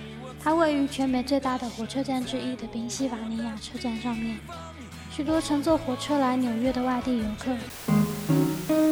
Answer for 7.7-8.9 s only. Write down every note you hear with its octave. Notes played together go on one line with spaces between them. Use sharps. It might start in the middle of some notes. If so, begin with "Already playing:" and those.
D#2 G#3
D#3 F#3 C#4
D#4